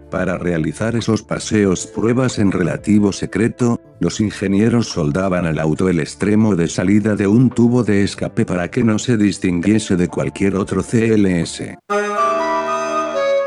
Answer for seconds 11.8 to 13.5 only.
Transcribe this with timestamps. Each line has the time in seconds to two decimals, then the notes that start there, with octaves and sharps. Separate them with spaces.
11.90 G#3 D#6
12.17 D#2 D#4 E5 D6
12.39 B5
12.67 D#6
13.14 C#5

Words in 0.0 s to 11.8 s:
Para realizar esos paseos pruebas en relativo secreto, los ingenieros soldaban al auto el extremo de salida de un tubo de escape para que no se distinguiese de cualquier otro CLS.